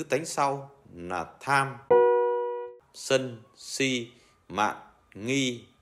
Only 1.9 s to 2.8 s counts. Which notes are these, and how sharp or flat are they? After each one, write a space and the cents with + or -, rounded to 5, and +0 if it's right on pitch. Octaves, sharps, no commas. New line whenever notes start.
F#4 +0 B4 -40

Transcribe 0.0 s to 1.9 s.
tánh sau là tham,